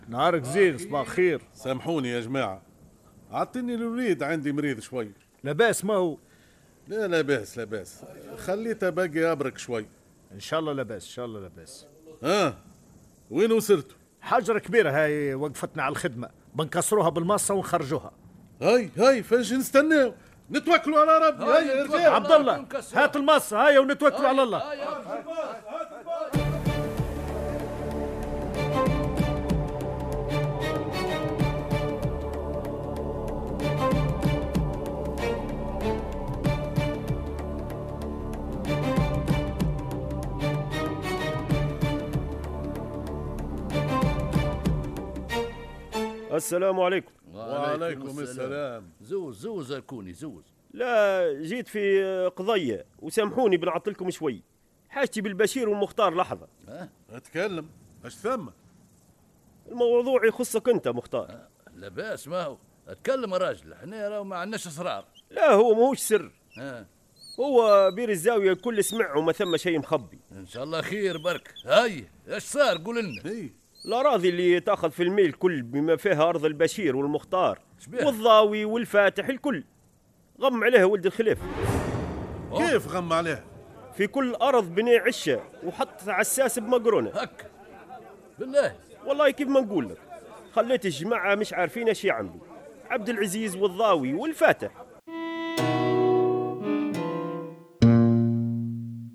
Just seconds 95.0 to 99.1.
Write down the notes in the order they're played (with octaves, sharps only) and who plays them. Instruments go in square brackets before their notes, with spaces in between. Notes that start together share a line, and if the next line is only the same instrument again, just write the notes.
[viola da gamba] E4
[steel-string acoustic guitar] B2 D#3 F#4
[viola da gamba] G#3 D4
[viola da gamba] E3 [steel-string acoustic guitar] F3
[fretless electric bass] A#2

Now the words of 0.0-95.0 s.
نهارك زين صباح خير. سامحوني يا جماعة. عطيني الوليد عندي مريض شوي. لباس ما هو؟ لا لا باس لا باس خليته باقي أبرك شوي. إن شاء الله لباس إن شاء الله لباس ها وين وصلتوا حجرة كبيرة هاي وقفتنا على الخدمة. بنكسروها بالماصة ونخرجوها. هاي هاي فاش نستناو. نتوكلوا على ربي. هاي عبد الله هات الماصة هاي ونتوكلوا على الله. السلام عليكم. وعليكم السلام. زوز زوز الكوني زوز. لا جيت في قضية وسامحوني بنعطلكم شوي. حاجتي بالبشير والمختار لحظة. اتكلم. اش ثم؟ الموضوع يخصك أنت مختار. لباس ما هو. اتكلم يا راجل إحنا راهو ما عندناش اسرار لا هو ماهوش سر. ها؟ هو بير الزاوية الكل سمع وما ثم شيء مخبي. إن شاء الله خير برك. هاي إيش صار؟ قول لنا. اي الأراضي اللي تاخذ في الميل كل بما فيها أرض البشير والمختار شبيه؟ والضاوي والفاتح الكل. غم عليها ولد الخليف. كيف غم عليه؟ في كل أرض بني عشة وحط عساس بمقرونة. هك. بالله. والله كيف ما نقول لك. خليت الجماعة مش عارفين إيش يعملوا. عبد العزيز والضاوي والفاتح.